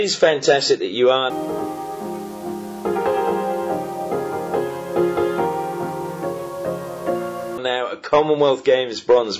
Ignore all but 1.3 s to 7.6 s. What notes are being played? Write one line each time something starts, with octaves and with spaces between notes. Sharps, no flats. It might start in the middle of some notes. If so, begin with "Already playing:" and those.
Already playing: F2 D#3 D#4 G4
G#4
F2 D#3 D#4 G4
G#2 F3
G#2 F3
G2 F3 F4 G#4
G4 A#4
G#4 C5
G4 A#4
G2 F3 F4 G#4
F2 C#3 F3 D#4 G4
F2 C#3 F3 F4 G#4
G4 A#4
F2 C#3 F3 G#4 C5
F2 C#3 F3 F4 G#4
F4 G#4
F2 D#3 G4 A#4
F2 D#3
F2 C#3 F3 A#4 C#5
F2 C#3 F3 C5 D#5
A#2 F3 C#5 F5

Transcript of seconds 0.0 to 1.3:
is fantastic that you are